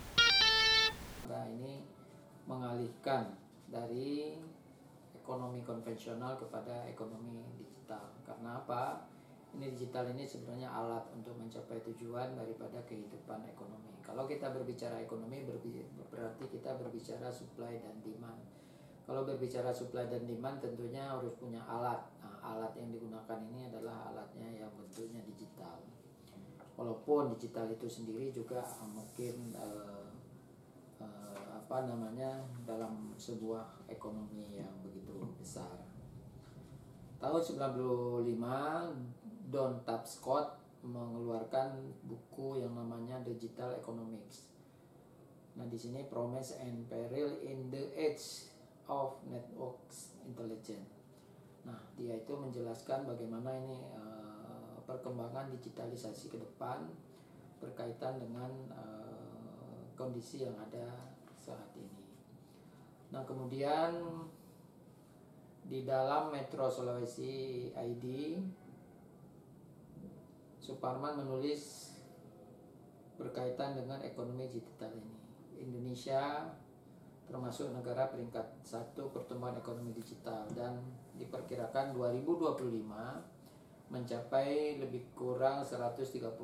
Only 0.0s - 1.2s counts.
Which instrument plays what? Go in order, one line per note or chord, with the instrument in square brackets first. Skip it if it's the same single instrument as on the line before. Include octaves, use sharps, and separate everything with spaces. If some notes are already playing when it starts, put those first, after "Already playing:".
[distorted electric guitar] A#4
G5
A4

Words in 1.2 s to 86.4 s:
Nah ini mengalihkan dari ekonomi konvensional kepada ekonomi digital. Karena apa? Ini digital ini sebenarnya alat untuk mencapai tujuan daripada kehidupan ekonomi. Kalau kita berbicara ekonomi berarti kita berbicara supply dan demand. Kalau berbicara supply dan demand tentunya harus punya alat. Nah, alat yang digunakan ini adalah alatnya yang bentuknya digital. Walaupun digital itu sendiri juga mungkin uh, uh, apa namanya dalam sebuah ekonomi yang begitu besar. Tahun 95 Don Tapscott mengeluarkan buku yang namanya Digital Economics. Nah, di sini Promise and Peril in the Age of Networks Intelligence. Nah, dia itu menjelaskan bagaimana ini uh, perkembangan digitalisasi ke depan berkaitan dengan uh, kondisi yang ada saat ini. Nah, kemudian di dalam Metro Sulawesi ID Suparman menulis berkaitan dengan ekonomi digital ini. Indonesia termasuk negara peringkat satu pertumbuhan ekonomi digital dan diperkirakan 2025 mencapai lebih kurang 130